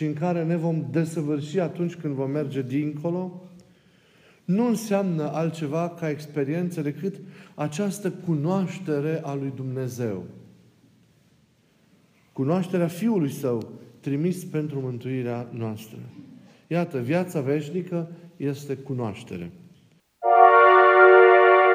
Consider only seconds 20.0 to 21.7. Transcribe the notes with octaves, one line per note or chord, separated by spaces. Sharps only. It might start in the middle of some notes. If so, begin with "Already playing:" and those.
F#4 A#4 D5 F5